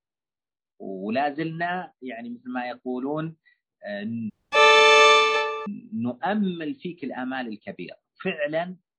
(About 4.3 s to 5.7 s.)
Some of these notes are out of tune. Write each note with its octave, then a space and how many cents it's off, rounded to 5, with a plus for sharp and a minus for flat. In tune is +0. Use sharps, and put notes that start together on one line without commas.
A4 -5 D5 +5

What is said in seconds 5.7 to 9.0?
نؤمل فيك الأمال الكبيرة. فعلا